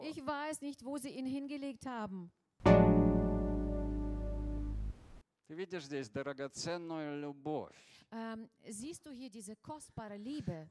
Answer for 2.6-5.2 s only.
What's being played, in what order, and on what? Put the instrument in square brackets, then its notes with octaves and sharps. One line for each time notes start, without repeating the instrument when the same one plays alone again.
[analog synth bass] G#1 [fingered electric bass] A2 F3 [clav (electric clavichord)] F#3 G#3 [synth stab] D4